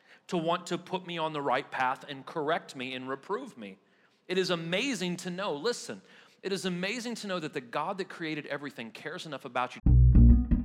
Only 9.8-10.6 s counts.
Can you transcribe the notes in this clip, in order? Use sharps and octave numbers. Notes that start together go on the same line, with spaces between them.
B1
A#1
B3
B3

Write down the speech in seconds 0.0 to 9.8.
to want to put me on the right path and correct me and reprove me. It is amazing to know, listen, it is amazing to know that the God that created everything cares enough about you